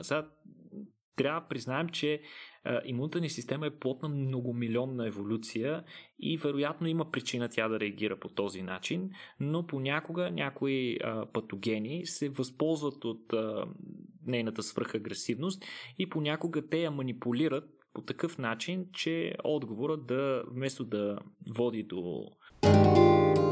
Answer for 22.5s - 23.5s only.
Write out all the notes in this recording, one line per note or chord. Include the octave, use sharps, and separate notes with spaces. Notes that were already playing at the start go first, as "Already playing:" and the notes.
G2 D#3 G#3 G#4
G4
F#4
F4 G4
F4